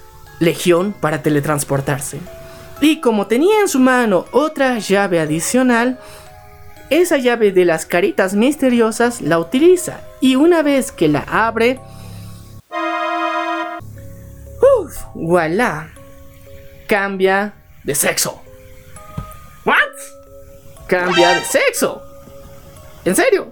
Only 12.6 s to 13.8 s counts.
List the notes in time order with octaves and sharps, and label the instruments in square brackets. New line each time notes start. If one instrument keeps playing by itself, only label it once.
[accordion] E4 D#5 F5 C6 D#6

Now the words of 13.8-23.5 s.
¡Uf! ¡Voilà! Cambia de sexo. ¿What? Cambia de sexo. ¿En serio?